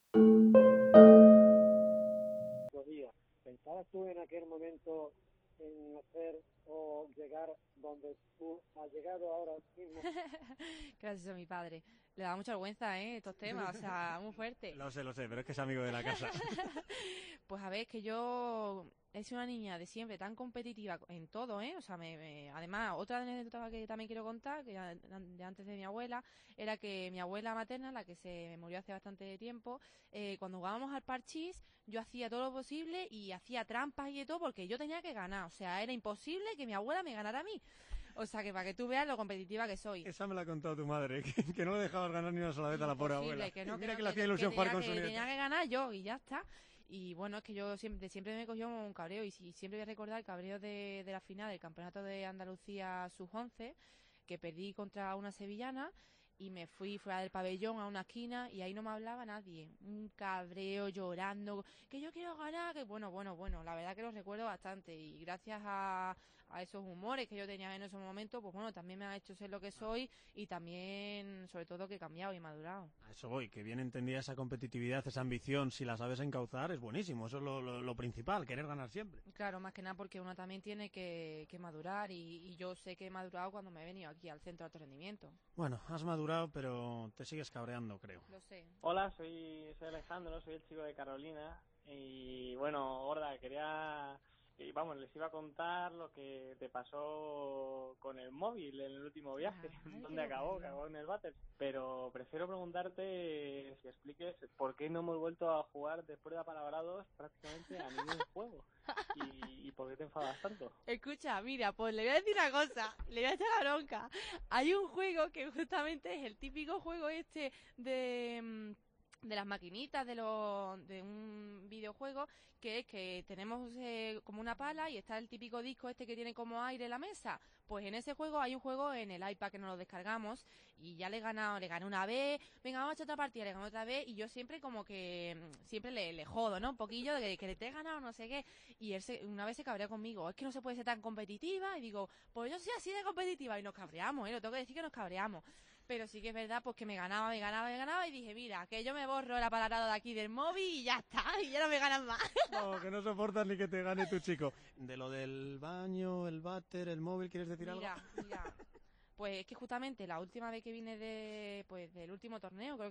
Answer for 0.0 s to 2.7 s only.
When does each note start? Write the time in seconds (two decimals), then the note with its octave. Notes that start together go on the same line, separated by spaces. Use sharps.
0.14 A3 E4 A4
0.55 C5
0.94 A3 E4 A4 D#5